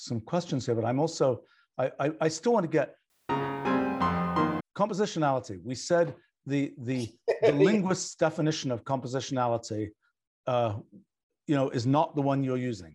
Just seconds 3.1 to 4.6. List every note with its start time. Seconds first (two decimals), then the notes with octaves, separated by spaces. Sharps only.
3.29 C#3 A#5
3.65 G3 C4 G#5
4.01 F2 C6
4.36 D#3 A#3 C6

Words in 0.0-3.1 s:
some questions here. But I'm also I I, I still want to get